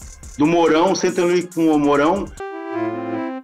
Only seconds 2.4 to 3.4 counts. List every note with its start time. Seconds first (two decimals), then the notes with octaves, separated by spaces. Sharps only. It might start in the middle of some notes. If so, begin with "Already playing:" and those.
Already playing: G4
2.52 E4
2.72 A2 F4
2.93 C4
3.12 E4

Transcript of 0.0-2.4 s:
do Mourão, Centro com o Mourão,